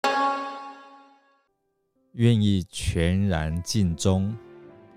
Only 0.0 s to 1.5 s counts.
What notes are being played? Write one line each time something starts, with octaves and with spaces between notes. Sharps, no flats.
C#4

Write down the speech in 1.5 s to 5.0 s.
愿意全然尽忠。